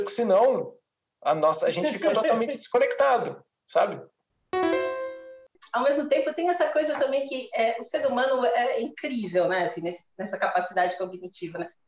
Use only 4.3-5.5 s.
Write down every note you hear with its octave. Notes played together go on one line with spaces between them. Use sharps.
F#4
E4
C5